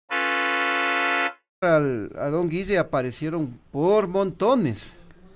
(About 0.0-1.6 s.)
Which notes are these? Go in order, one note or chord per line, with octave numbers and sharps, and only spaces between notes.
C#4 F4 A4 B4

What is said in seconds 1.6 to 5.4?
al, a don Guille aparecieron por montones,